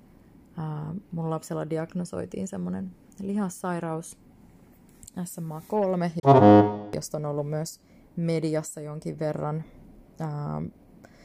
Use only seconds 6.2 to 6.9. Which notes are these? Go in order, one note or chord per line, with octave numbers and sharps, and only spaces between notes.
C#3
C3
G#2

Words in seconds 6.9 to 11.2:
josta on ollut myös mediassa jonkin verran ää,